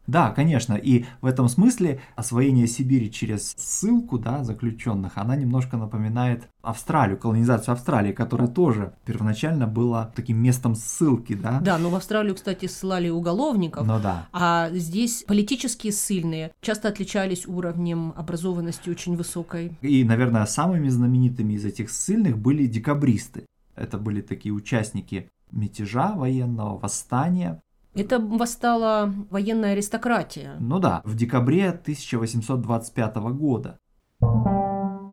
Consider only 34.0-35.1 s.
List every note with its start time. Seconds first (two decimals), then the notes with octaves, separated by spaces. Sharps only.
34.22 A#2
34.34 A3
34.45 G3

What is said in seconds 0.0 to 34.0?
Да, конечно, и в этом смысле освоение Сибири через ссылку да, заключенных, она немножко напоминает Австралию, колонизацию Австралии, которая тоже первоначально была таким местом ссылки, да? Да, но в Австралию, кстати, ссылали уголовников, ну, да. а здесь политические ссыльные часто отличались уровнем образованности очень высокой. И, наверное, самыми знаменитыми из этих ссыльных были декабристы. Это были такие участники мятежа военного, восстания, это восстала военная аристократия. Ну да, в декабре 1825 года.